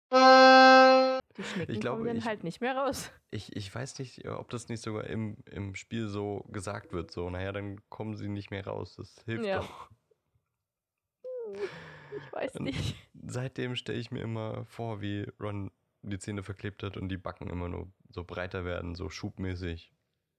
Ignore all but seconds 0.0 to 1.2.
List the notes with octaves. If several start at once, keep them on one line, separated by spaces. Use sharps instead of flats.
C4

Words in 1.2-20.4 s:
die Schnecken Ich glaube, kommen dann ich- halt nicht mehr raus. Ich, ich weiß nicht, ob das nicht sogar im, im Spiel so gesagt wird. So, naja, dann kommen sie nicht mehr raus. Das hilft Ja. doch. Ich weiß Und- nicht. Seitdem stelle ich mir immer vor, wie Ron die Zähne verklebt hat und die Backen immer nur so breiter werden, so schubmäßig.